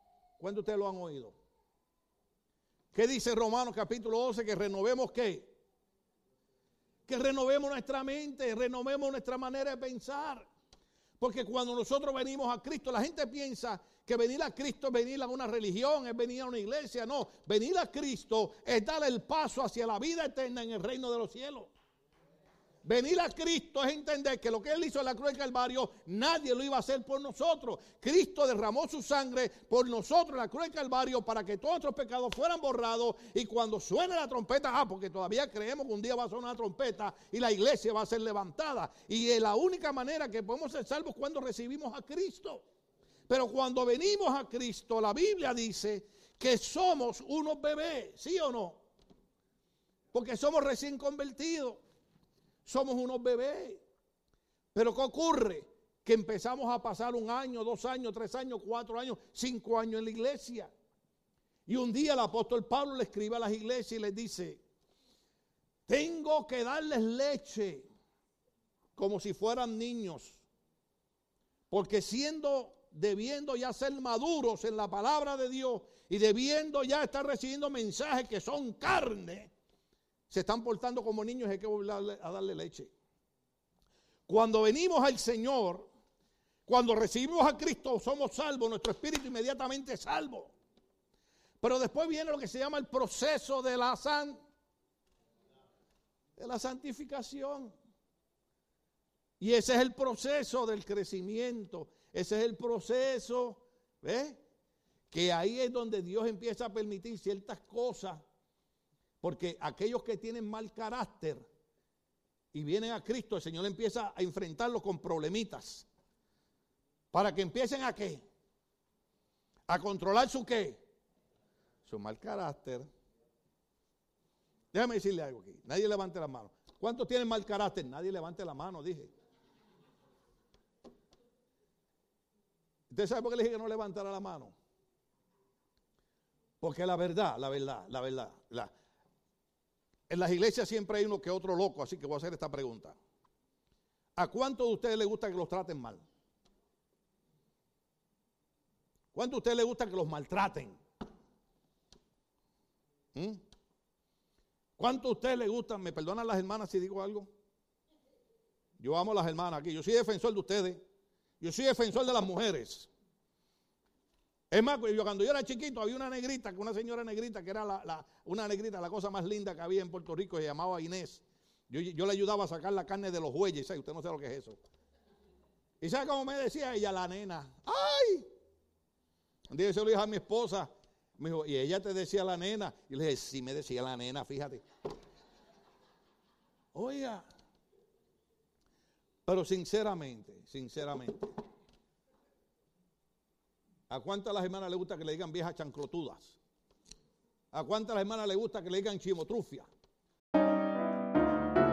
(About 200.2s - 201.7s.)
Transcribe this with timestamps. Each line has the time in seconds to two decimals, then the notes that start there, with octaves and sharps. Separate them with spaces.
200.34 G3 C#4 D#4
200.75 B3 E4
201.15 D2 D#4 F4
201.55 C#3 F3 A#3 E4 F#4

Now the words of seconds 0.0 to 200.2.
¿Cuántos de ustedes lo han oído? ¿Qué dice Romanos capítulo 12? Que renovemos qué? Que renovemos nuestra mente, renovemos nuestra manera de pensar. Porque cuando nosotros venimos a Cristo, la gente piensa que venir a Cristo es venir a una religión, es venir a una iglesia. No, venir a Cristo es dar el paso hacia la vida eterna en el reino de los cielos. Venir a Cristo es entender que lo que Él hizo en la cruz del Calvario, nadie lo iba a hacer por nosotros. Cristo derramó su sangre por nosotros en la cruz del Calvario para que todos nuestros pecados fueran borrados. Y cuando suene la trompeta, ah, porque todavía creemos que un día va a sonar una trompeta y la iglesia va a ser levantada. Y la única manera que podemos ser salvos cuando recibimos a Cristo. Pero cuando venimos a Cristo, la Biblia dice que somos unos bebés, ¿sí o no? Porque somos recién convertidos. Somos unos bebés. Pero ¿qué ocurre? Que empezamos a pasar un año, dos años, tres años, cuatro años, cinco años en la iglesia. Y un día el apóstol Pablo le escribe a las iglesias y les dice, tengo que darles leche como si fueran niños. Porque siendo, debiendo ya ser maduros en la palabra de Dios y debiendo ya estar recibiendo mensajes que son carne, se están portando como niños, hay que volver a darle leche. Cuando venimos al Señor, cuando recibimos a Cristo, somos salvos, nuestro espíritu inmediatamente es salvo. Pero después viene lo que se llama el proceso de la, san, de la santificación. Y ese es el proceso del crecimiento. Ese es el proceso, ¿ves? Que ahí es donde Dios empieza a permitir ciertas cosas porque aquellos que tienen mal carácter y vienen a Cristo, el Señor empieza a enfrentarlos con problemitas. Para que empiecen a qué? A controlar su qué? Su mal carácter. Déjame decirle algo aquí. Nadie levante la mano. ¿Cuántos tienen mal carácter? Nadie levante la mano, dije. ¿Usted sabe por qué le dije que no levantara la mano? Porque la verdad, la verdad, la verdad, la, en las iglesias siempre hay uno que otro loco, así que voy a hacer esta pregunta. ¿A cuántos de ustedes les gusta que los traten mal? ¿Cuántos de ustedes les gusta que los maltraten? ¿Mm? ¿Cuántos de ustedes les gusta? ¿Me perdonan las hermanas si digo algo? Yo amo a las hermanas aquí. Yo soy defensor de ustedes. Yo soy defensor de las mujeres. Es más, yo cuando yo era chiquito había una negrita, una señora negrita que era una negrita, la cosa más linda que había en Puerto Rico, se llamaba Inés. Yo, le ayudaba a sacar la carne de los bueyes, ¿sabe? usted no sabe lo que es eso. ¿Y sabe cómo me decía ella, la nena? ¡Ay! Un día yo se lo dije a mi esposa, me dijo, y ella te decía la nena. Y le dije, sí me decía la nena, fíjate. Oiga, pero sinceramente, sinceramente, ¿A cuántas las hermanas le gusta que le digan viejas chancrotudas? ¿A cuántas las hermanas le gusta que le digan chimotrufia?